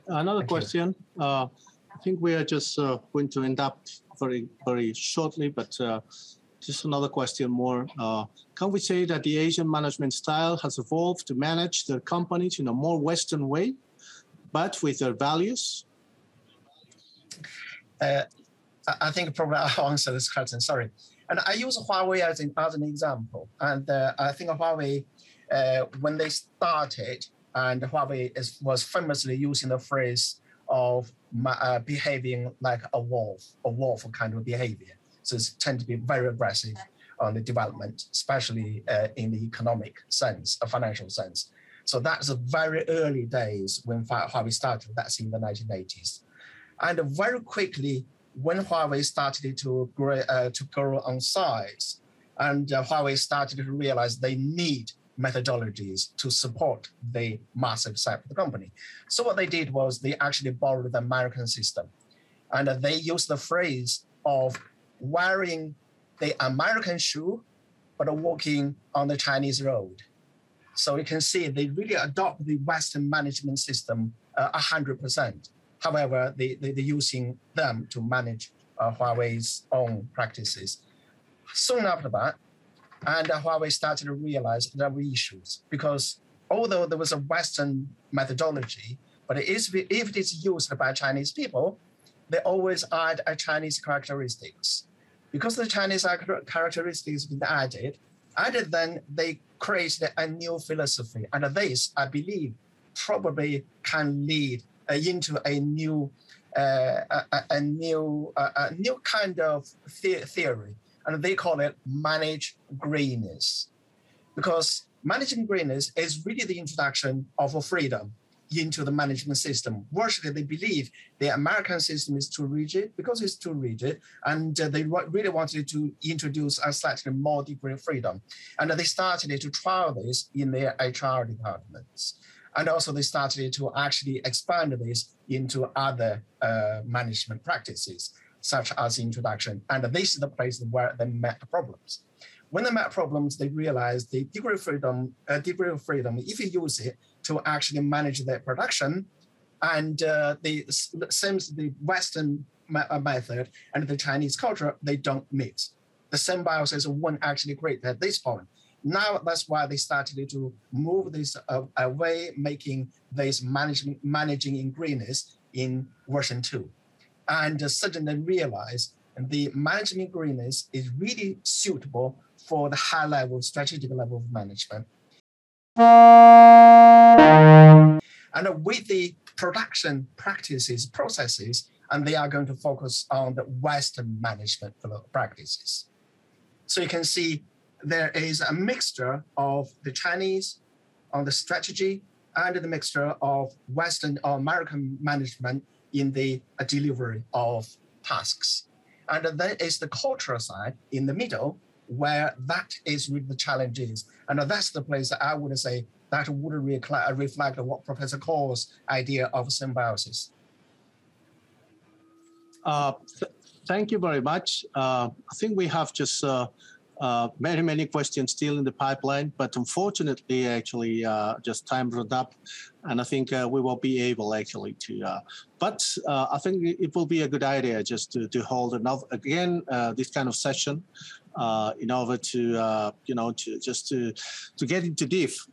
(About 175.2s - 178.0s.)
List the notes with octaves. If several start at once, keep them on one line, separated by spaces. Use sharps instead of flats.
A#3
D#3